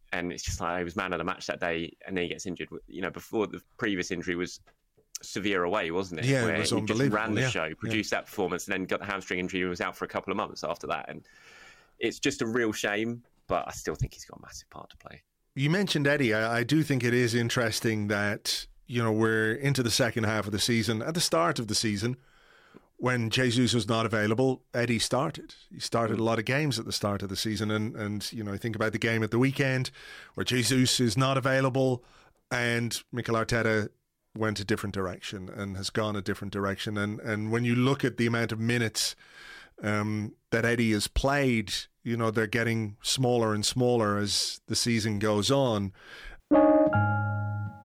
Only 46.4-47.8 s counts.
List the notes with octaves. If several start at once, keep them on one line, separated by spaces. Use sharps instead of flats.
D4 D#4 C#5 D#5 G#5
G#2 G#5 F6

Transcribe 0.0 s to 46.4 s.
And it's just like he was man of the match that day, and then he gets injured. You know, before the previous injury was Sevilla away, wasn't it? Yeah, Where it was he just ran the yeah. show, produced yeah. that performance, and then got the hamstring injury and was out for a couple of months after that. And it's just a real shame, but I still think he's got a massive part to play. You mentioned Eddie. I, I do think it is interesting that you know we're into the second half of the season. At the start of the season, when Jesus was not available, Eddie started. He started a mm. lot of games at the start of the season, and and you know think about the game at the weekend where Jesus is not available, and Mikel Arteta went a different direction and has gone a different direction. And and when you look at the amount of minutes um, that Eddie has played, you know they're getting smaller and smaller as the season goes on.